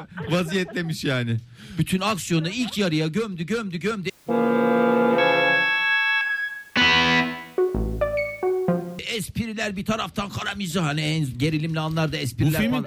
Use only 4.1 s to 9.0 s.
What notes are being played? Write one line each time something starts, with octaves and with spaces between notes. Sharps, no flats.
C#3 E3 F3 A#3
A5 C#6 E6 G#6
B3 E4
F#4
A1
D5
C#7
F#4
F3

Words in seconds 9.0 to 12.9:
Espriler bir taraftan kara mizah hani en gerilimli anlarda Bu espriler filmin falan.